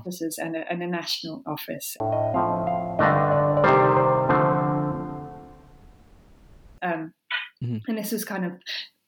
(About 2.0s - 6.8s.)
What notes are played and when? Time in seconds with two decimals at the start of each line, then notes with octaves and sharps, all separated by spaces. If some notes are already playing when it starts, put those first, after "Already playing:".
Already playing: A2 A3 D4
2.12 D#5
2.34 A2 F3 C4 F5
2.67 F5
2.99 G2 D3 A3 D4 D#5
3.31 D5
3.57 D5
3.64 C3 D#3 G3 C5
3.97 C5
4.29 D3 F3 A3 C4 C5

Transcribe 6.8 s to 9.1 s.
Um, Mhm. And this was kind of